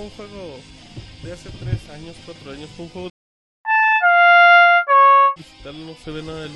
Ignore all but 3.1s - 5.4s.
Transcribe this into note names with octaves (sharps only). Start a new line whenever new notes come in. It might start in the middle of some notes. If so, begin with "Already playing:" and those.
A5
F5
C#5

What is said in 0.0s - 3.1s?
un juego de hace 3 años, 4 años. Un juego